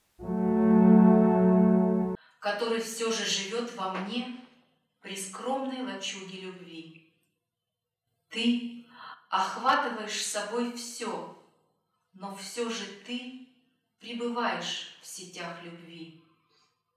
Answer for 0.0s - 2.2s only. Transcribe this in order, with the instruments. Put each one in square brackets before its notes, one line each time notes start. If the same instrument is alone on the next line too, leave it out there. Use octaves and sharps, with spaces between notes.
[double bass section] F#3 A3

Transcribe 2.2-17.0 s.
который все же живет во мне при скромной лачуге любви. Ты охватываешь собой все, но все же ты пребываешь в сетях любви.